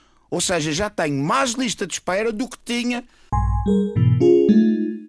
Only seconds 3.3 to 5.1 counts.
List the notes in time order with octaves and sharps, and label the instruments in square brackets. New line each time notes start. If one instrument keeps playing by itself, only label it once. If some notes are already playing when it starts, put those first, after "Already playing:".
[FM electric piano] A#1 G2 G#5 C6
G3 G#4 A#4
G#2 B2 E3
C#4 F4 G#4
G#3 A3 D#4 F4